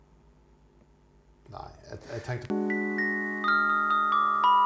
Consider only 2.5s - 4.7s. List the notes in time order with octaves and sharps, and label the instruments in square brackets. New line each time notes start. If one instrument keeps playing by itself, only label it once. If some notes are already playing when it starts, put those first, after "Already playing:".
Already playing: [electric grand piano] G#3 D4 F#4
[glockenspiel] B6
A#6
D#6
F6
D#6
D#6
D6
B5